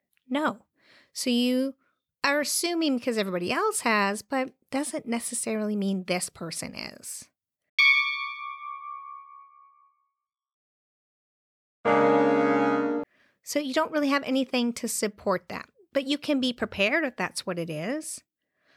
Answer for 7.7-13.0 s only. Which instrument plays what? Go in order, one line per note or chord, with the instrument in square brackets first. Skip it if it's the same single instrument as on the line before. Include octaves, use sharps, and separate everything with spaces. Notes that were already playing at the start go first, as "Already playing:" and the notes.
[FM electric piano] C#6 D6
[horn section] C#3 G#3 [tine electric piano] A#3 D4